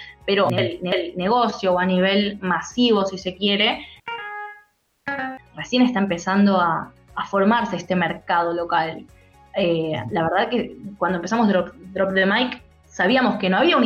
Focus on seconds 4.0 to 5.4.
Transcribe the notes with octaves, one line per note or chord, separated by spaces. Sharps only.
A#4
G#4
C#4
C4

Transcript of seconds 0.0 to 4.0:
pero en el, negocio o a nivel masivo, si se quiere,